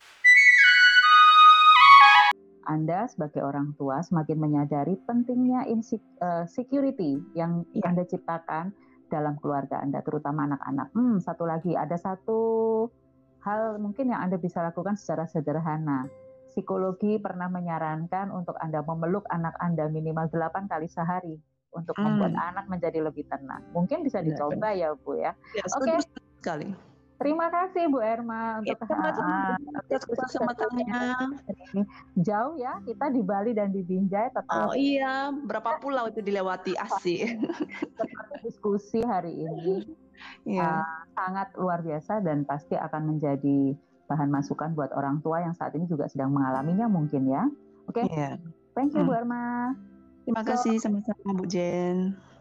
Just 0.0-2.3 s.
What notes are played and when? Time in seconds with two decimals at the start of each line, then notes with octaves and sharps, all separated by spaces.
0.25 B6
0.36 C#7
0.48 B6
0.58 G#6
0.64 F#6
1.03 D#6
1.76 B5
1.81 C#6
2.01 G#5
2.15 B5